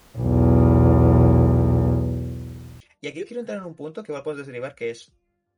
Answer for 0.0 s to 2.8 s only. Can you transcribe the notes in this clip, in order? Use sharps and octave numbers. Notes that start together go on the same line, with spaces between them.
B1 E2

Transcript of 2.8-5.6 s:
Y aquí quiero entrar en un punto que igual puedes derivar, que es